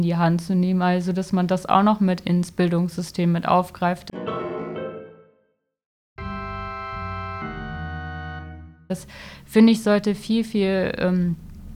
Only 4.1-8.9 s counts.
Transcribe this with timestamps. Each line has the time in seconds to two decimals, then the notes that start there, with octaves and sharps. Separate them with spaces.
4.13 A#1 D#3 F#3 G#3 B4
4.27 F2 C3 B3 A4 E5 C#6 E6
4.40 F4 F#4 A4
4.57 A1
4.76 A4 C5
6.18 D1 G1 G3 G4 E5 C6
6.92 A1 F#2
7.41 F1 D#3 A3 F#5
7.72 E2